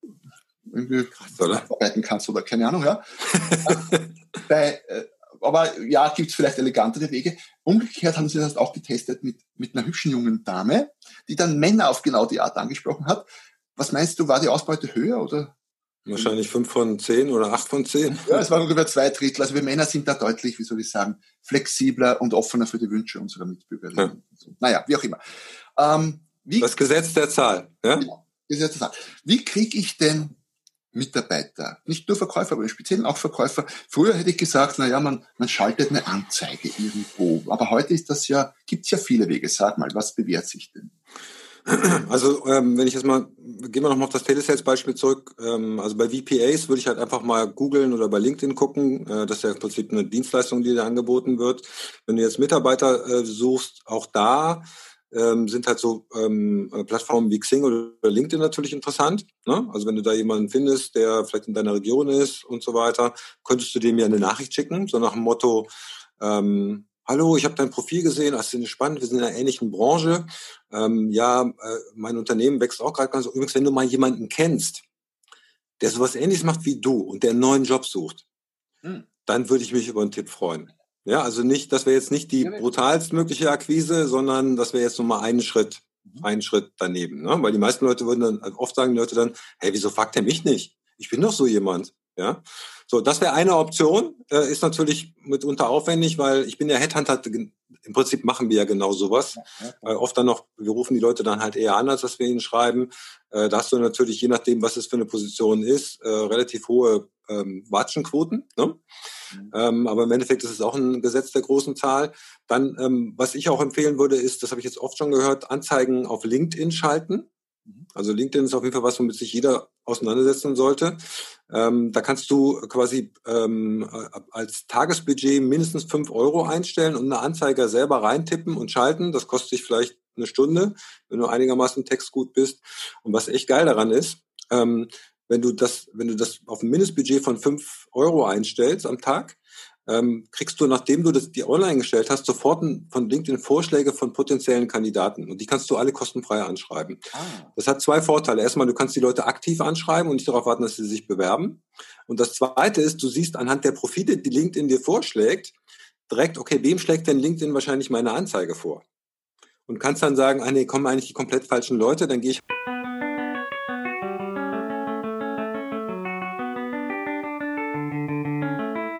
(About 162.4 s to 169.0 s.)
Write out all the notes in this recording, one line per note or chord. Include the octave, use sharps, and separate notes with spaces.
B4
B3
B3
D4
B3
C#5
C#5
B3
F#4
G3
G3
C#4
A3
C#4
A3
A3
C#4
A3
C#4
A3
F#3
F#4
F#4
B3
B3
D4
G4
D4
D4
D4
A4
D3
D3
D3
D3
C#4
A3
E4